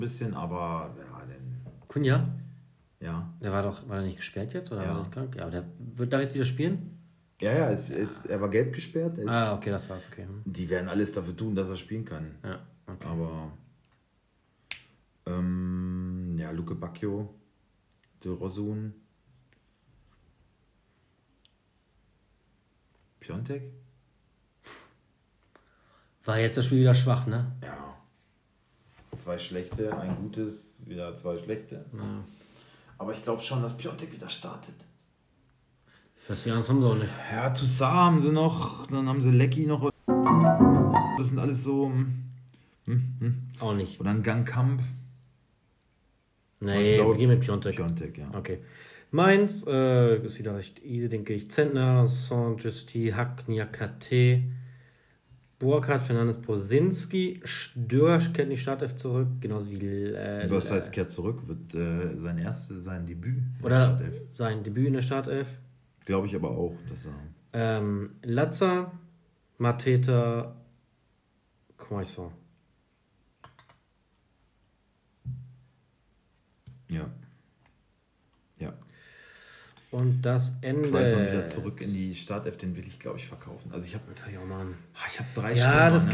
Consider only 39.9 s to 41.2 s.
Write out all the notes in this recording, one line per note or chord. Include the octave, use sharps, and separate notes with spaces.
B2 C4
A#2 E3 A#5 C6 C#6
E5 F#5
C#2 F#2 B3
G#1
A5 A#5